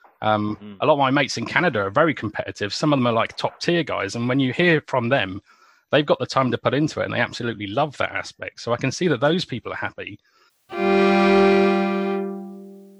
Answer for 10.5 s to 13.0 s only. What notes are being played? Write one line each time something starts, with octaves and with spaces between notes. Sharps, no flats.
G3 F4 G4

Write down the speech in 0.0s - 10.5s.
Um, Mhm. A lot of my mates in Canada are very competitive. Some of them are like top tier guys, and when you hear from them, they've got the time to put into it, and they absolutely love that aspect. So I can see that those people are happy.